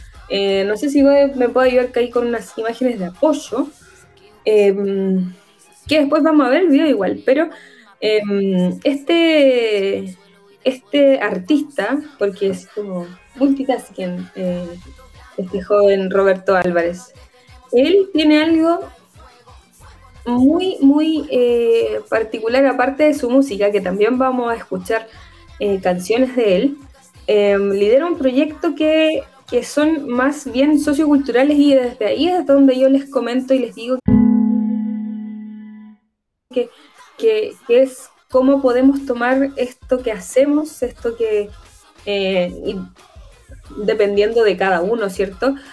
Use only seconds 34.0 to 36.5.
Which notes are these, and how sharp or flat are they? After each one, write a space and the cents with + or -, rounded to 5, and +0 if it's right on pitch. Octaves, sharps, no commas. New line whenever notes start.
G#3 +45 B3 +0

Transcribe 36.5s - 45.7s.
que, es cómo podemos tomar esto que hacemos, esto que, eh, dependiendo de cada uno, ¿cierto?